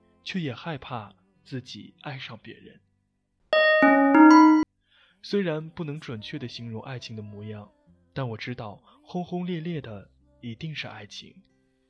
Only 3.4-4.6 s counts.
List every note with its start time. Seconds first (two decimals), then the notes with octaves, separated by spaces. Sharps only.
3.53 D#5
3.82 C#4
4.15 D#4
4.31 B5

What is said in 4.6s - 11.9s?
虽然不能准确的形容爱情的模样，但我知道轰轰烈烈的一定是爱情。